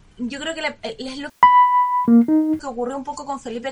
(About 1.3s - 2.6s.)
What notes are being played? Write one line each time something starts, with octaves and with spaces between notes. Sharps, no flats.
B5
A#3
D#4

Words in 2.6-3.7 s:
que ocurrió un poco con Felipe